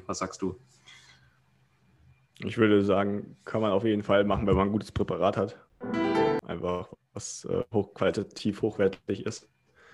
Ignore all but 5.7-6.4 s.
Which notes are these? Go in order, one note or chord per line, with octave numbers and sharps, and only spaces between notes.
A2 G3 B3
E4
G4
D3 B3 A4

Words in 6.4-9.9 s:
Einfach was äh, hochqualitativ hochwertig ist